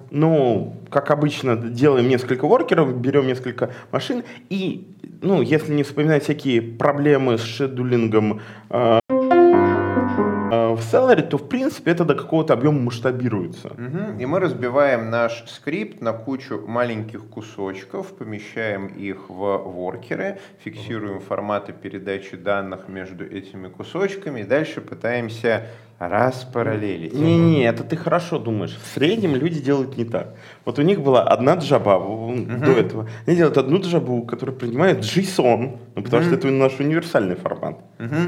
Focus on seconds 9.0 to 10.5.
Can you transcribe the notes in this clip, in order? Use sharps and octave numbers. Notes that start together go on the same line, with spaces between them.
C4
F4
G2
G2
B3
G#3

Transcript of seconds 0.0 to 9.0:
Ну, как обычно, делаем несколько воркеров, берем несколько машин, и, ну, если не вспоминать всякие проблемы с шедулингом э,